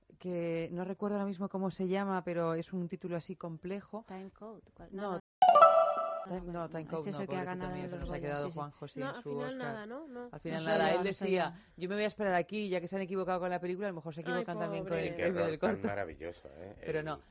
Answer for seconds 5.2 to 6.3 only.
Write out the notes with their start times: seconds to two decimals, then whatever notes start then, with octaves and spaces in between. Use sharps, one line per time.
5.42 F#5
5.49 F5
5.55 D5
5.62 E5